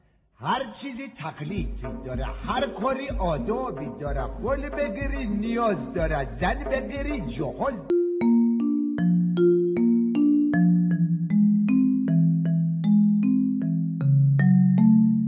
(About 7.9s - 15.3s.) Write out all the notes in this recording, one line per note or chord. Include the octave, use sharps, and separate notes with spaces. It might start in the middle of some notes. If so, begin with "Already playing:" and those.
Already playing: F4
A#3
D4
F3
F4
A#3
D4
F3
E3
G#3
C4
E3
E3
G#3
C4
E3
C#3
F#3
A3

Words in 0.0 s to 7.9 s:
هر چیزی تقلیدی داره هر کاری آدابی داره پل بگیری نیاز داره زن بگیری جهاز